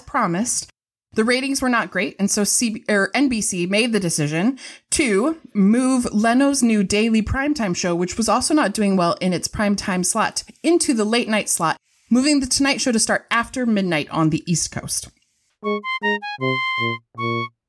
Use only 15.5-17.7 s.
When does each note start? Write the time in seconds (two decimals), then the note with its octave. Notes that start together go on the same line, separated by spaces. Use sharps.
15.64 G#3 C#6
15.83 C6
16.02 G#3 A#5
16.22 G#5
16.40 C3 C6
16.79 A#2
17.17 A#2 C#6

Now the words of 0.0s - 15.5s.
promised, the ratings were not great. And so CB, or NBC made the decision to move Leno's new daily primetime show, which was also not doing well in its primetime slot, into the late night slot, moving The Tonight Show to start after midnight on the East Coast.